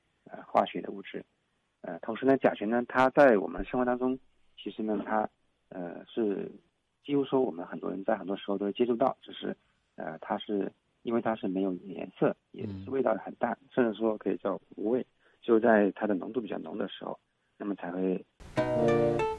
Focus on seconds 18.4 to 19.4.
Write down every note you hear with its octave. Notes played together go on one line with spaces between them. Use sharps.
B2 D#4
A#2 D3 A#3
D5
A4